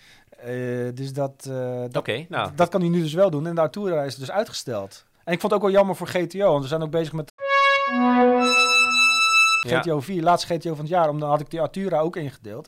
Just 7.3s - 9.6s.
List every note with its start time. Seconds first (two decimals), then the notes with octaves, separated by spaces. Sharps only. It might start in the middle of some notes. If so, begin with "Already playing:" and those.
7.41 C#5
7.89 B3
8.40 E6
8.86 E6